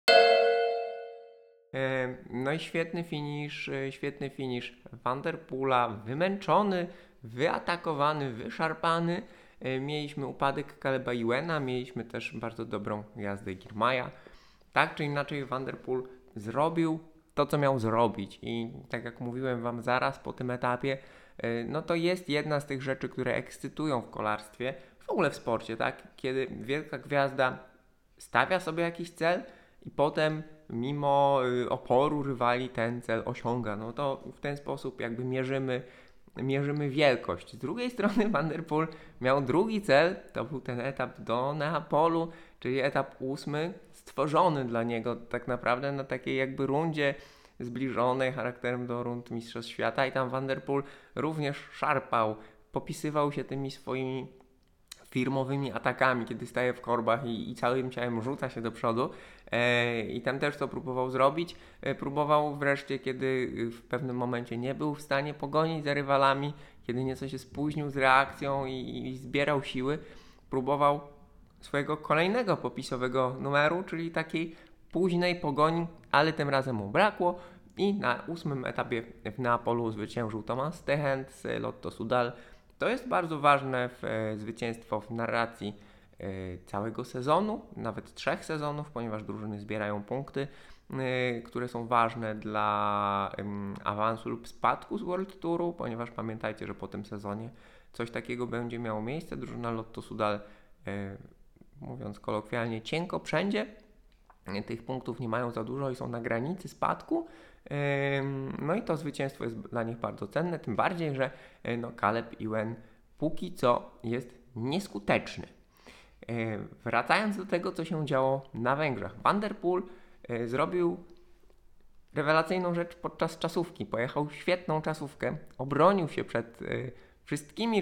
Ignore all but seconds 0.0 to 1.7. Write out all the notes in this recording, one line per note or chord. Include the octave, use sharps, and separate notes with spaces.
A#4 C#5 E5 F5 F#6 E7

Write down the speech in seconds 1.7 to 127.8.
No i świetny finish, e, świetny finish Vanderpoola, wymęczony, wyatakowany, wyszarpany. E, Mieliśmy upadek Kaleba Iwena, mieliśmy też bardzo dobrą jazdę Girmaja. Tak czy inaczej Vanderpool zrobił to, co miał zrobić i tak jak mówiłem Wam zaraz po tym etapie, e, no to jest jedna z tych rzeczy, które ekscytują w kolarstwie, w ogóle w sporcie, tak? Kiedy wielka gwiazda stawia sobie jakiś cel i potem mimo y, oporu rywali ten cel osiąga, no to w ten sposób jakby mierzymy, mierzymy wielkość. Z drugiej strony Van der Poel miał drugi cel, to był ten etap do Neapolu, czyli etap ósmy, stworzony dla niego tak naprawdę na takiej jakby rundzie zbliżonej charakterem do rund Mistrzostw Świata i tam Van der Poel również szarpał, popisywał się tymi swoimi firmowymi atakami, kiedy staje w korbach i, i całym ciałem rzuca się do przodu. E, I tam też to próbował zrobić. E, próbował wreszcie, kiedy y, w pewnym momencie nie był w stanie pogonić za rywalami, kiedy nieco się spóźnił z reakcją i, i zbierał siły, próbował swojego kolejnego popisowego numeru, czyli takiej późnej pogoni, ale tym razem mu brakło. I na ósmym etapie w Neapolu zwyciężył Thomas Tehent z Lotto Sudal. To jest bardzo ważne w, e, zwycięstwo w narracji e, całego sezonu, nawet trzech sezonów, ponieważ drużyny zbierają punkty, e, które są ważne dla awansu lub spadku z World Touru, ponieważ pamiętajcie, że po tym sezonie coś takiego będzie miało miejsce. Drużyna Lotto Sudal, e, mówiąc kolokwialnie, cienko wszędzie. Tych punktów nie mają za dużo i są na granicy spadku. No i to zwycięstwo jest dla nich bardzo cenne, tym bardziej, że e, no, Caleb Ewan póki co jest nieskuteczny. Wracając do tego, co się działo na Węgrzech. Vanderpool zrobił rewelacyjną rzecz podczas czasówki. Pojechał świetną czasówkę, obronił się przed wszystkimi